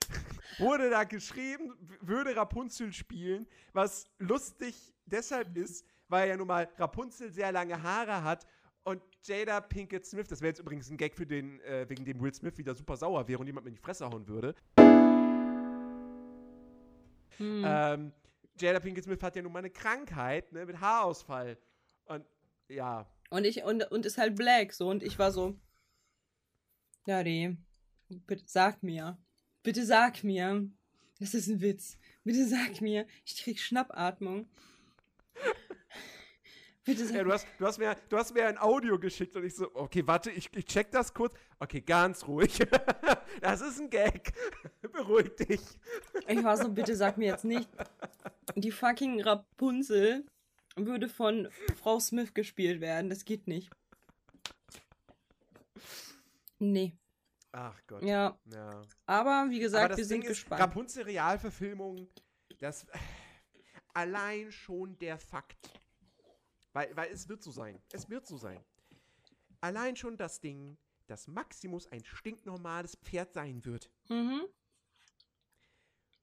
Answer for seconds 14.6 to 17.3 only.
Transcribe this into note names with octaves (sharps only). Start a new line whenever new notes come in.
B3 D4 E4 G#4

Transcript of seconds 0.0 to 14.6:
Wurde da geschrieben, würde Rapunzel spielen, was lustig deshalb ist, weil ja nun mal Rapunzel sehr lange Haare hat und Jada Pinkett Smith, das wäre jetzt übrigens ein Gag für den, äh, wegen dem Will Smith wieder super sauer wäre und jemand mir in die Fresse hauen würde.